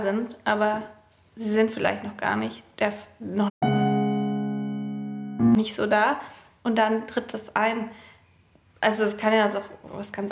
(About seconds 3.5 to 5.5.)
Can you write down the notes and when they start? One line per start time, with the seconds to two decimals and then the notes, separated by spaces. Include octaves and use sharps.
3.62 C#3 G#3 F#5
5.39 A#2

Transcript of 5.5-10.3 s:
nicht so da. Und dann tritt das ein. Also es kann ja auch was ganz